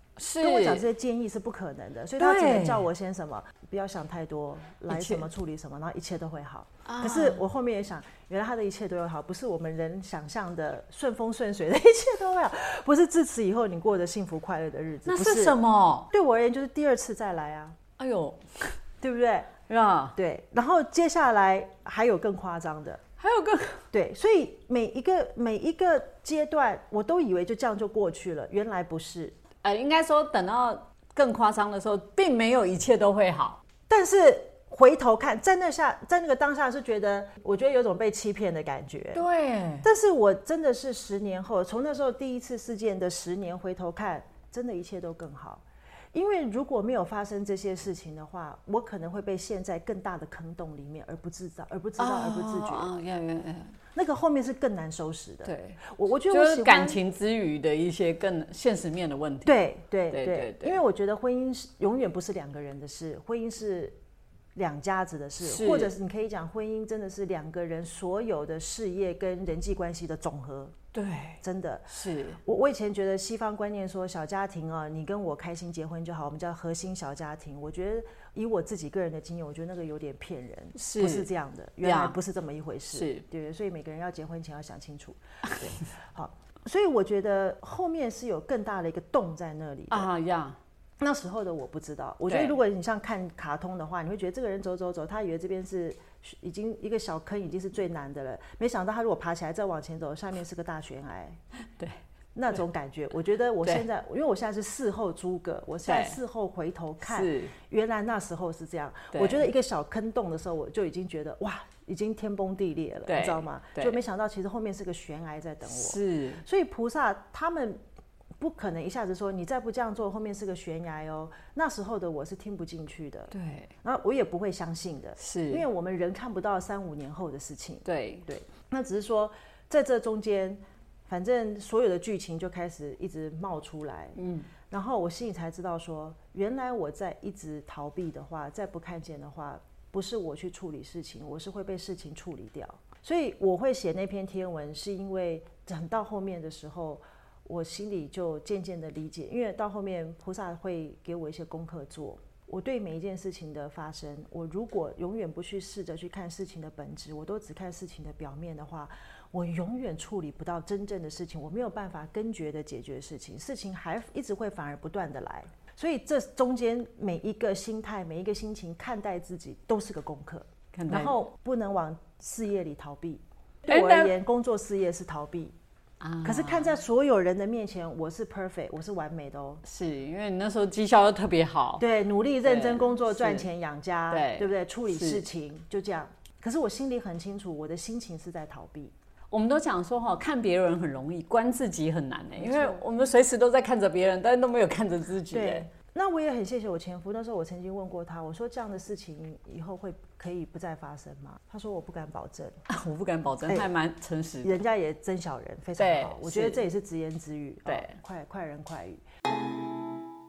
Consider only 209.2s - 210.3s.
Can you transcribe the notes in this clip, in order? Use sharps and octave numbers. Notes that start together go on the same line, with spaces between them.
C3 A3 E4 G#4 G#5 A5